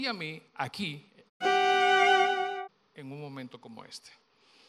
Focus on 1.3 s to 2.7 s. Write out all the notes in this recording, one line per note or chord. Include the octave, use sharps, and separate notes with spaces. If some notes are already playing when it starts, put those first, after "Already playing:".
G4 F#5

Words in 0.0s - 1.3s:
y a mí aquí